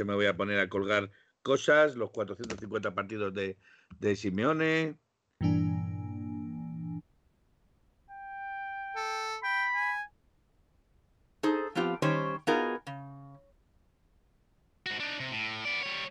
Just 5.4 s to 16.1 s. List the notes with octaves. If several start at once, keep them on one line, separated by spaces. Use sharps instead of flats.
G2 A#2 E3 A#3 D4 G#5
G5
A4
G5 B5
G#5
D#4 G#4 A4 C5
F3 B3 C4 F4 G4
D#3 G3 C#4 G4 C5 C#5
B3 D#4 F4 F#4 G#4 A#4
C#3
G#2 F#4
D4 D#4
C3
A2
B3 D5
G3 C#5